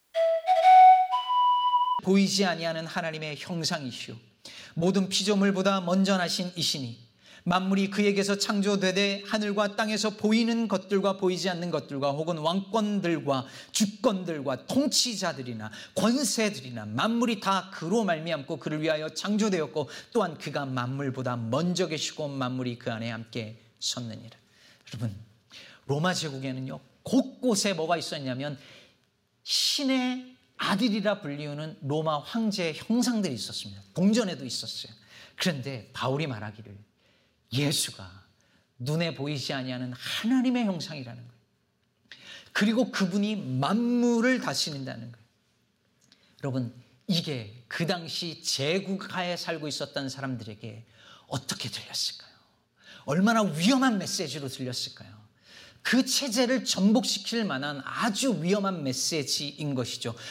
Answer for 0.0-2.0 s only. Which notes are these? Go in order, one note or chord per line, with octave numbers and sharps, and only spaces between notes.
E5
F#5
E5
F#5
B5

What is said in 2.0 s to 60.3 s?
보이지 아니하는 하나님의 형상이시오. 모든 피조물보다 먼저 나신 이시니 만물이 그에게서 창조되되 하늘과 땅에서 보이는 것들과 보이지 않는 것들과 혹은 왕권들과 주권들과 통치자들이나 권세들이나 만물이 다 그로 말미암고 그를 위하여 창조되었고 또한 그가 만물보다 먼저 계시고 만물이 그 안에 함께 섰느니라. 여러분 로마 제국에는요 곳곳에 뭐가 있었냐면 신의 아들이라 불리우는 로마 황제의 형상들이 있었습니다. 동전에도 있었어요. 그런데 바울이 말하기를 예수가 눈에 보이지 아니하는 하나님의 형상이라는 거예요. 그리고 그분이 만물을 다스린다는 거예요. 여러분, 이게 그 당시 제국하에 살고 있었던 사람들에게 어떻게 들렸을까요? 얼마나 위험한 메시지로 들렸을까요? 그 체제를 전복시킬 만한 아주 위험한 메시지인 것이죠.